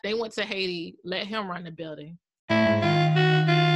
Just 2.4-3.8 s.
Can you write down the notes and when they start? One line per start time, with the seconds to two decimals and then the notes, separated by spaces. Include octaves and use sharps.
2.50 A2 A3 E4
2.66 G#2 G#3
2.82 D#3 F4
3.16 F#4
3.48 F4